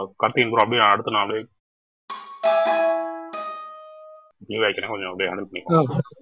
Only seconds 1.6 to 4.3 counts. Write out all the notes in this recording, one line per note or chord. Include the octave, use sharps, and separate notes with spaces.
C#6
E5 G#5 D6
E4 G#5 C#6
D#5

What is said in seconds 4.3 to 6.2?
நியூ வைக்கிறேன் கொஞ்சம் அப்படியே ஹேண்டில் பண்ணிக்கோங்க